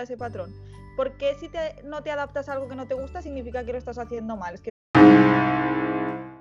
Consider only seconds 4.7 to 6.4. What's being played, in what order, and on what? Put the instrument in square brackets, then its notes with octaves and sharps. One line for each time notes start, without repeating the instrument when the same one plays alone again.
[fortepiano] C2 G#2